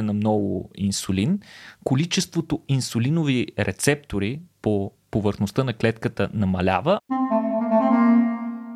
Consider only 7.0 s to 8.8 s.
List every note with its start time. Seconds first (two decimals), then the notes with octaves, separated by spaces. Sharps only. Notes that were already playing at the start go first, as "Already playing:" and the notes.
7.10 C4
7.31 A3
7.50 A3
7.60 A#3
7.70 A3
7.80 C4
7.90 A#3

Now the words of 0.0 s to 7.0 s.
на много инсулин, количеството инсулинови рецептори по повърхността на клетката намалява,